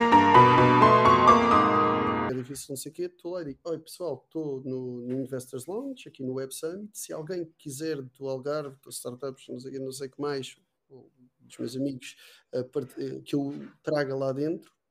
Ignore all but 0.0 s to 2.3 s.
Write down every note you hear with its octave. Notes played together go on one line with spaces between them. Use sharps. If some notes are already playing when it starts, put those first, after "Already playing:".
Already playing: A#3 A#5
G2 A#5
B2 B5
B2
A3 C6
F2 C#6
A#3 D6
G#2 D#6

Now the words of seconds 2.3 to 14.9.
é difícil, não sei o quê, estou lá e digo, oi pessoal, estou no, no, Investors Lounge, aqui no Web Summit, se alguém quiser do Algarve, do startups, não sei, não sei o que mais, dos meus amigos, que eu traga lá dentro,